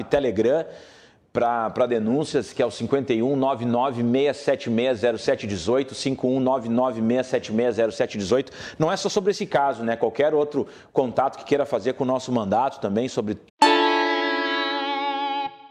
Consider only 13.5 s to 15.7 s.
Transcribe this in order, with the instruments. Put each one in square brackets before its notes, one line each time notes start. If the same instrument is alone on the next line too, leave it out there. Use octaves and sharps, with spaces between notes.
[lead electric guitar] C#4 [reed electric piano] D4 F4 A4 [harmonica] E4 [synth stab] A5